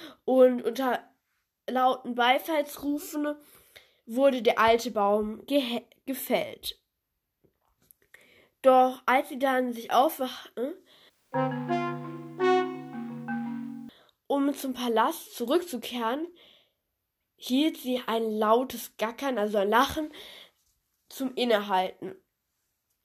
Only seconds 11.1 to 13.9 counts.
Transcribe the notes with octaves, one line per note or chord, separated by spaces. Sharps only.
D3 C4
B3
B3 F4
D3
E4
E4
C4 F#4
E4
D3
A#3
D3
A#3
C#4
C#4